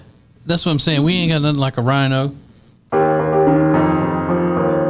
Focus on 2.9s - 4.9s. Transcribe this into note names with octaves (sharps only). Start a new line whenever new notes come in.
D#2 G4
D#2
G4
D#3
F2 D#4
F2
F3
D#2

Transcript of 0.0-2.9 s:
That's what I'm saying. We ain't got nothing like a rhino.